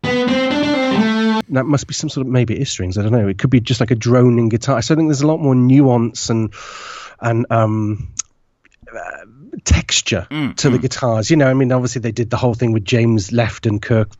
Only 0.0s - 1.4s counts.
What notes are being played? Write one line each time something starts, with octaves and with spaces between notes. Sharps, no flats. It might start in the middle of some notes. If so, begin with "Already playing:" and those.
B3
C4
D4
D4
C4
G3
A3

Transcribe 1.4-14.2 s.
That must be some sort of maybe it is strings. I don't know. It could be just like a droning guitar. So I think there's a lot more nuance and and um, texture mm, to mm. the guitars. You know, I mean, obviously they did the whole thing with James left and Kirk